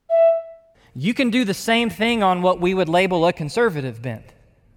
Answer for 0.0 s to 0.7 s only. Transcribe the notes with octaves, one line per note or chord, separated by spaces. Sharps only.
E5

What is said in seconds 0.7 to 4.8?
You can do the same thing on what we would label a conservative bent.